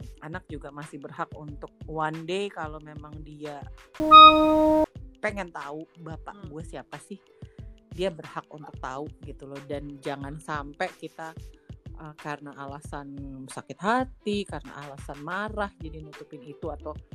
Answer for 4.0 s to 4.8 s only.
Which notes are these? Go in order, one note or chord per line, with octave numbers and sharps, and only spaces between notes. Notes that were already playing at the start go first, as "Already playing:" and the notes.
Already playing: D#4
D#6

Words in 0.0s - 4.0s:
anak juga masih berhak untuk one day kalau memang dia